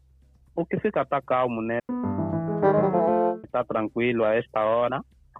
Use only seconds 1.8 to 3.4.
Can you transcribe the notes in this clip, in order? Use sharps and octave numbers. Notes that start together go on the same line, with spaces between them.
B3
G2
E3
E3
G#3
D#3 G3
G#3
F#3 G3
F3 A3
E3
F3 A3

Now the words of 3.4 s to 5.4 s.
Está tranquilo a esta hora.